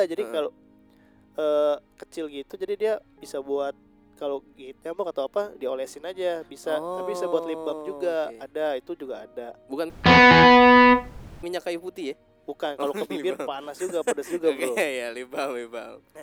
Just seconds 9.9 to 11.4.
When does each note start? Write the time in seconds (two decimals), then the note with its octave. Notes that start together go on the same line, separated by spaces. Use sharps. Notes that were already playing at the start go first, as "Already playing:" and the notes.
10.06 F2 B3
10.31 E3